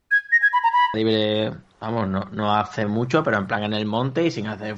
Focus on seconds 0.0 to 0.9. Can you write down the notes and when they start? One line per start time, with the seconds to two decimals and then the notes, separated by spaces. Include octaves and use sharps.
0.11 G#6
0.32 A#6
0.42 G#6
0.53 B5
0.63 A#5
0.73 B5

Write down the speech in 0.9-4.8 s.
libre, vamos, no, no hace mucho, pero en plan en el monte y sin hacer